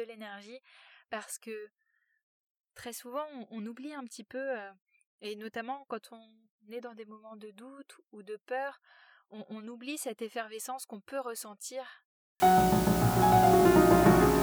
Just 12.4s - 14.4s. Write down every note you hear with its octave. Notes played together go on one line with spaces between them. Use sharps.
F#3 F#5
A#1
A#1
A#1
A#2
F#3
G#5
A#2 F#5
F5
F#3
F#4
A#1 F4
A#1 D#4
A#1 F4
A#1 F#4
C#3 G#4